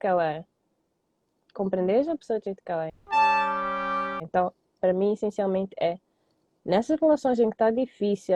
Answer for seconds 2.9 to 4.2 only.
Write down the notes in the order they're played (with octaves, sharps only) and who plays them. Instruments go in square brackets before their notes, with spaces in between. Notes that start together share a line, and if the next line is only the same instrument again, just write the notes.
[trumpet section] G3 C#4 G4 A5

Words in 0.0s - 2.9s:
que ela é. Compreender a pessoa do jeito que ela é.